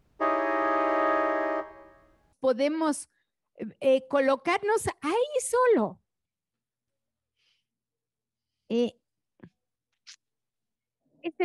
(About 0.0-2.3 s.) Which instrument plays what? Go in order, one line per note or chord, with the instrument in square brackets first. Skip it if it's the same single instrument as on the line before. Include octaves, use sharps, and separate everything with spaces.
[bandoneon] D#4 E4 G4 G#4 C#5 D#5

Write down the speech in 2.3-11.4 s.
podemos eh, colocarnos ahí solo. Eh, esta